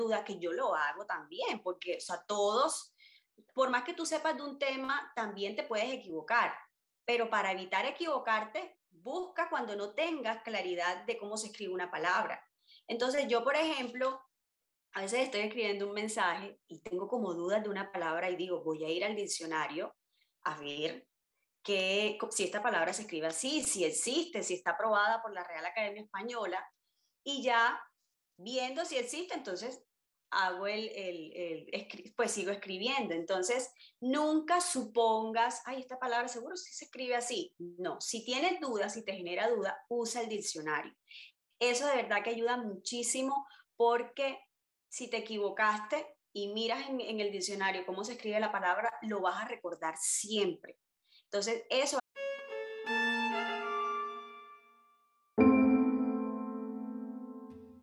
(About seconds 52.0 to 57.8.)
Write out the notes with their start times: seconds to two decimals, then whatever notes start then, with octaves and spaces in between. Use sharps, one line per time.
52.16 C#5
52.50 A4
52.86 A#3 A5
53.31 G#4 F5
53.62 D6
55.38 A3 B3 C4 D7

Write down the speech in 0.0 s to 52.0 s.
dudas, que yo lo hago también, porque, o sea, todos por más que tú sepas de un tema, también te puedes equivocar, pero para evitar equivocarte, busca cuando no tengas claridad de cómo se escribe una palabra. Entonces yo, por ejemplo, a veces estoy escribiendo un mensaje y tengo como dudas de una palabra y digo, voy a ir al diccionario a ver que, si esta palabra se escribe así, si existe, si está aprobada por la Real Academia Española y ya viendo si existe, entonces hago el, el, pues sigo escribiendo. Entonces, nunca supongas, ay, esta palabra seguro si se escribe así. No, si tienes dudas, si te genera duda, usa el diccionario. Eso de verdad que ayuda muchísimo porque si te equivocaste y miras en, el diccionario cómo se escribe la palabra, lo vas a recordar siempre. Entonces, eso